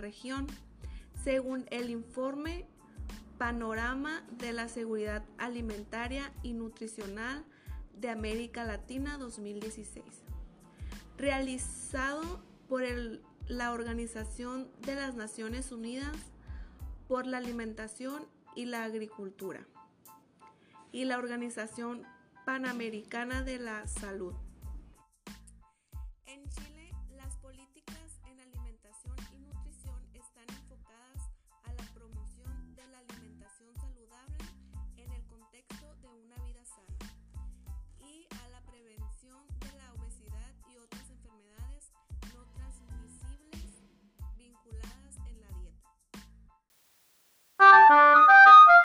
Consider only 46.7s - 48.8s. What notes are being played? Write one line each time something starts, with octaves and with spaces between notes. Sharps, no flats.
G4
A5
D4
D#6
G5
D#6
F5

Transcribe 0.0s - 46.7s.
región, según el informe Panorama de la Seguridad Alimentaria y Nutricional de América Latina 2016 realizado por la Organización de las Naciones Unidas por la Alimentación y la Agricultura y la Organización Panamericana de la Salud. Y a la prevención de la obesidad y otras enfermedades no transmisibles vinculadas en la dieta.